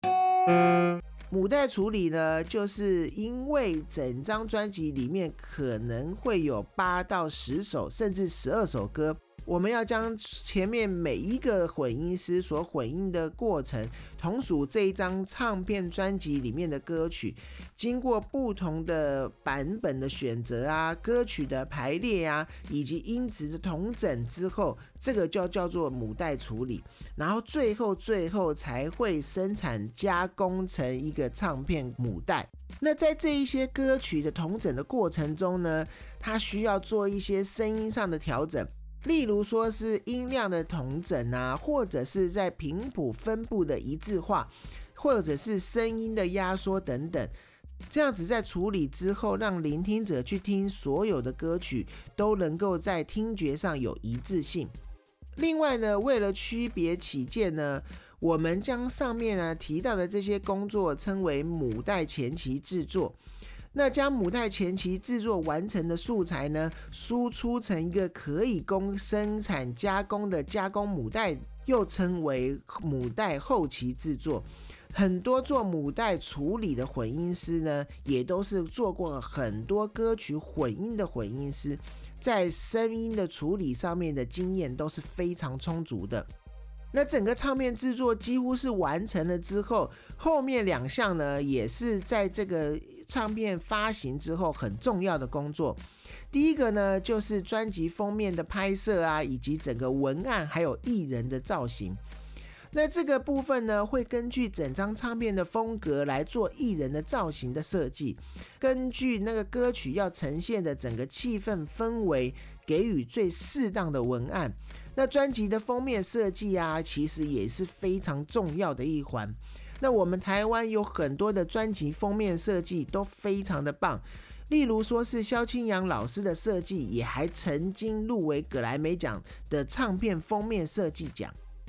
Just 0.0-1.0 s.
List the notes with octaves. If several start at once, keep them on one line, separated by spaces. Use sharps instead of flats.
F#4
F3